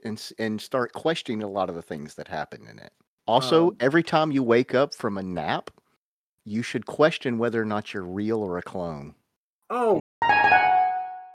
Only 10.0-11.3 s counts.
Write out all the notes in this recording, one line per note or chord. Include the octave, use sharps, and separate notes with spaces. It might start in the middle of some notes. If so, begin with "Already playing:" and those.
A#5
G#5
A#5
G#5
F#5